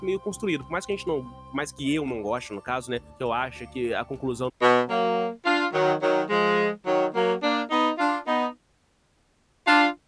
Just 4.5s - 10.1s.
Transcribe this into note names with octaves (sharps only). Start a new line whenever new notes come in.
B2
F#3 A#3
D4 F4
D#3 F#3
D#3 F#3
F3 G#3
D#3 F#3
F#3 A#3
A#3 D4
B3 D#4
D4 F4
B3 D#4
D4 F4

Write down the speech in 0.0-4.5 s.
meio construído. Por mais que a gente não, mais que eu não goste, no caso, né, que eu acho que a conclusão